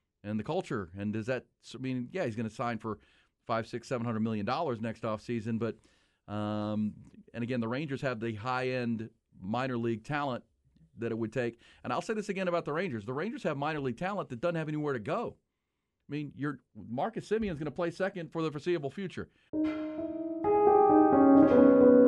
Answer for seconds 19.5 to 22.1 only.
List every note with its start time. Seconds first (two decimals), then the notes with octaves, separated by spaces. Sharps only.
19.53 D#4
19.98 E4
20.44 G#4
20.67 G4
20.90 D#4
21.13 C#4
21.35 D#4
21.42 C#4
21.51 B3
21.58 C#4
21.81 B3